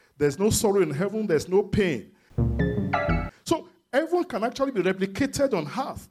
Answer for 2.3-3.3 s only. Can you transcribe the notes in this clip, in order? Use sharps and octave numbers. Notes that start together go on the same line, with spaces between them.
C#2 A#2
C#3 F3 A6
G2
D5 E5 F5 G#5 E6 B6
G1 E2 E6 C#7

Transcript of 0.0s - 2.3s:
There's no sorrow in heaven, there's no pain.